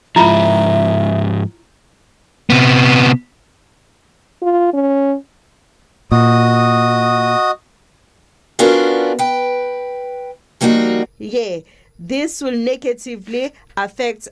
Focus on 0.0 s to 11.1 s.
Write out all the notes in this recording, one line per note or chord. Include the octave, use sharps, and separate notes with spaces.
G#2 F3 E4 F4 E5 A#5
C3 B3
F4
C#4
A#2 F#4 D#5 D#6
B3 C#4 D4 F4 F#4 A#4
B4 G5
F3 G3 A#3 D#4 F#4